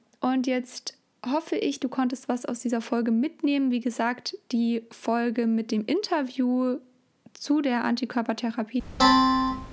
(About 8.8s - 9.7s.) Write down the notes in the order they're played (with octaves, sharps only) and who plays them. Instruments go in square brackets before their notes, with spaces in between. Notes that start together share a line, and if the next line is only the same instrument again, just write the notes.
[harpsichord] C4 A5 B5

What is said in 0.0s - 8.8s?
Und jetzt hoffe ich, du konntest was aus dieser Folge mitnehmen. Wie gesagt, die Folge mit dem Interview zu der Antikörpertherapie,